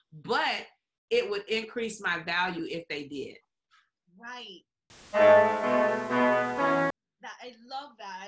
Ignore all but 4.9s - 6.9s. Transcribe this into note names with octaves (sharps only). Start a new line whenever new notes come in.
G#2 G#3 A3
B2 G#3 A3
B2 G#3 B3
F#2 E3 C#4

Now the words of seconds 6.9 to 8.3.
That I love that.